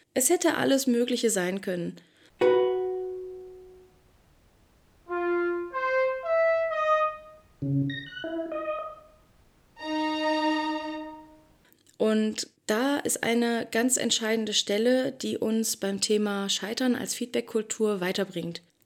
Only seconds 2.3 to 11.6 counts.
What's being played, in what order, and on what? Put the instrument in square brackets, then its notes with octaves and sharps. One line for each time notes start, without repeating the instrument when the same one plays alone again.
[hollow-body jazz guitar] F#4 B4
[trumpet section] F4
C5
E5
D#5
[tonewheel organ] C#3
A#6
F#6
E4
D#5
[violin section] D#4 A#5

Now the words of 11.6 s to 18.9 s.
Und da ist eine ganz entscheidende Stelle, die uns beim Thema Scheitern als Feedbackkultur weiterbringt.